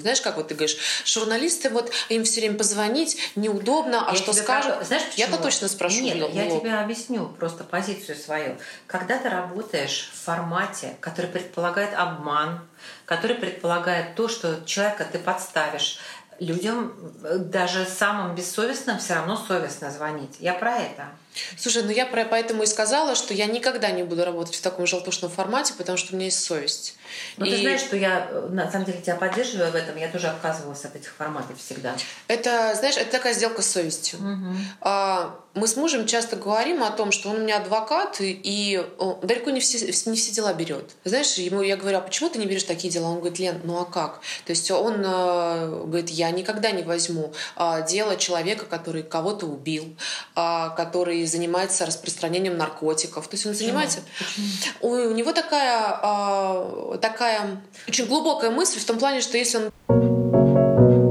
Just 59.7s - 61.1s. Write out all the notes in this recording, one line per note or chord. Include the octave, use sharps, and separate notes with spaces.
B2 F#3 A#3 A#4 C#5
C#3 F#3 A#3 C#5 E5
C#5 E5
B2 F#3 A#3 B4 D#5